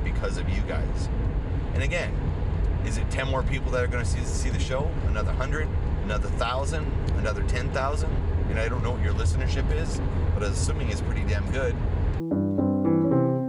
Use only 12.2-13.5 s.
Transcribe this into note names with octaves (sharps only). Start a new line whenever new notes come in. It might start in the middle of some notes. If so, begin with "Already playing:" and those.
Already playing: E3
G2
G2 C4
E3
C#4
C3 C4